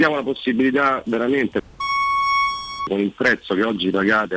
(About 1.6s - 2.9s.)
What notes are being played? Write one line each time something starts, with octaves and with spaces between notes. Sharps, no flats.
C#6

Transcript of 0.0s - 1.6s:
diamo la possibilità veramente